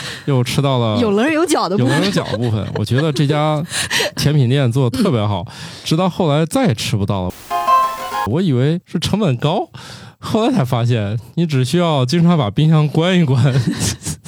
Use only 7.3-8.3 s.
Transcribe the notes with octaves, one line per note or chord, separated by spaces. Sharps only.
F4 G#4 C5
C5 E5 C6
E5 A5
C5 E5 F#5
A#4 C5 G#5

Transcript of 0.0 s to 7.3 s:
又吃到了有棱有角的部分。有棱有角的部分。我觉得这家甜品店做的特别好，直到后来再也吃不到了。